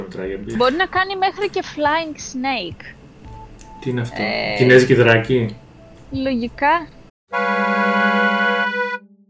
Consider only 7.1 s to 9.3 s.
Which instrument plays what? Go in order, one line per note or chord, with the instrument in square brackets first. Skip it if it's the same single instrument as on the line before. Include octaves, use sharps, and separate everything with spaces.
[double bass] G3 G#3 [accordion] B4 [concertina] C#5 F5 G#5
[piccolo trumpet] F#6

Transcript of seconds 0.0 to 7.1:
μετράει για beast. Μπορεί να κάνει μέχρι και flying snake. Τι είναι αυτό, Ε, Κινέζικοι δράκοι; Λογικά.